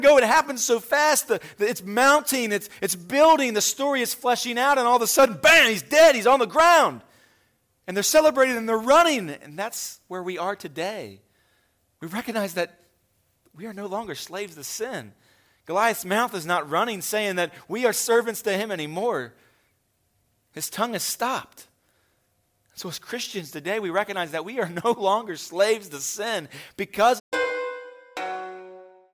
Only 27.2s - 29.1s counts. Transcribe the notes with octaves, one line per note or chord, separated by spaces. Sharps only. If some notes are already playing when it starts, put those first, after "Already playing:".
B4 C5
F#3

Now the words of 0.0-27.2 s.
ago, it happened so fast. The, the, it's mounting, it's, it's building, the story is fleshing out, and all of a sudden, bam, he's dead, he's on the ground. And they're celebrating and they're running. And that's where we are today. We recognize that we are no longer slaves to sin. Goliath's mouth is not running, saying that we are servants to him anymore. His tongue has stopped. So, as Christians today, we recognize that we are no longer slaves to sin because